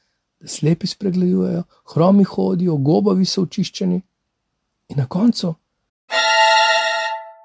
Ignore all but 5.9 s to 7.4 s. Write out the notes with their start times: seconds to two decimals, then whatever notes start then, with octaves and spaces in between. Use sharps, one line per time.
6.12 E5 A5 F6 A#6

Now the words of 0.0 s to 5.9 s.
da slepi spregledujejo, hromi hodijo, gobovi so očiščeni in na koncu